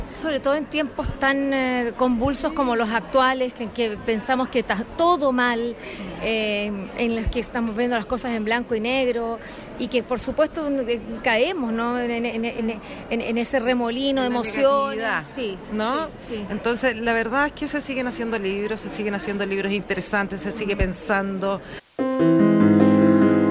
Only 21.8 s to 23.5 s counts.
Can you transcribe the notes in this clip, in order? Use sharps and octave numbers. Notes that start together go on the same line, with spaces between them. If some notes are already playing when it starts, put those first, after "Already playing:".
C4
E3
G#3
G#2
C4
E3
G#3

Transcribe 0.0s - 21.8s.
Sobre todo en tiempos tan eh, convulsos como los actuales, que, que, pensamos que está todo mal, eh, en los que estamos viendo las cosas en blanco y negro, y que por supuesto eh, caemos ¿no? en, ese remolino de emociones. Sí, ¿no? Entonces la verdad es que se siguen haciendo libros, se siguen haciendo libros interesantes, se sigue pensando,